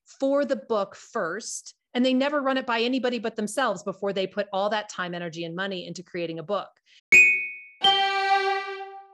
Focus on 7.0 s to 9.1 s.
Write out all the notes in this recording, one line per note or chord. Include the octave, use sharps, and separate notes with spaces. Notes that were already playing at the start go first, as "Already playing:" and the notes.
C#7 D#7
G4 G7